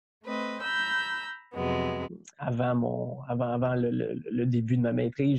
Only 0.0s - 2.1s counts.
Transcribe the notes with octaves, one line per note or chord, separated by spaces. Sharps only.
A3 C4 B4 D#5
A#5 B5 E6 G6
F2 C3 F#3 G#3 B3